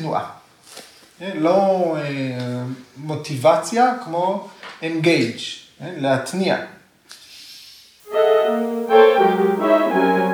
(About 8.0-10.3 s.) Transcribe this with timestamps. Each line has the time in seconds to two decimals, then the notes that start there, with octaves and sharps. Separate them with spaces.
8.11 G#4 A4 D#5 E5 F#5
8.46 A#3
8.90 A#3 A4 C5 C#5 G5
9.21 F#3 G#3 G4 A#4
9.58 D#4 E4 G#4 C#5 E5
9.91 F#3 G3 C4 C#4 A#4 G#5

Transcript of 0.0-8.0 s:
תנועה. כן, לא אה, מוטיבציה כמו engage, להתניע.